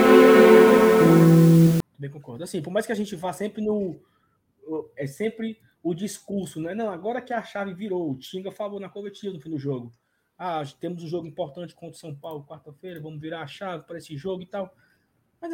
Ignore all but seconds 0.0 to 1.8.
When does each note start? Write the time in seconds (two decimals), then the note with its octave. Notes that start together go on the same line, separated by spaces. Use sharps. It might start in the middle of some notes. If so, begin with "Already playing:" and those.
Already playing: F#3 A3 C4 F#4
0.38 A3
0.71 A3
1.01 E3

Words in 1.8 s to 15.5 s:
Também concordo. Assim, por mais que a gente vá sempre no. É sempre o discurso, né? Não, agora que a chave virou, o Tinga falou na coletiva no fim do jogo. Ah, temos um jogo importante contra o São Paulo quarta-feira, vamos virar a chave para esse jogo e tal. Mas